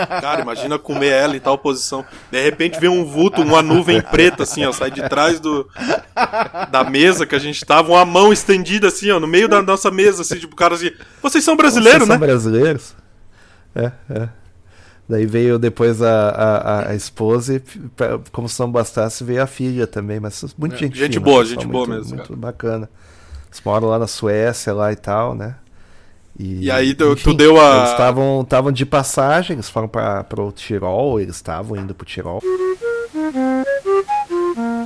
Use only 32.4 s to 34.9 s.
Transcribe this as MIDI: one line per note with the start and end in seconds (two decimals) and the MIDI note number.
32.43 32.56 66
32.58 32.72 66
32.82 33.05 70
33.13 33.31 63
33.33 33.63 60
33.65 33.77 73
33.85 34.00 67
34.08 34.22 80
34.30 34.52 65
34.56 34.82 58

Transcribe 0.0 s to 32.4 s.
cara, imagina comer ela em tal posição. De repente vem um vulto, uma nuvem preta, assim, ó, sai de trás do da mesa que a gente tava, uma mão estendida, assim, ó, no meio da nossa mesa, assim, tipo, o cara assim, vocês são brasileiros, Vocês né? são brasileiros? É, é. Daí veio depois a, a, a- a esposa e, pra- como se não bastasse, veio a filha também. Mas muito gente gente fina, boa, gente boa muito, mesmo, Muito cara. bacana. Eles moram lá na Suécia lá e tal, né? E aí tu- tu deu a- Eles estavam estavam de passagem, eles foram para o Tirol, eles estavam indo pro Tirol.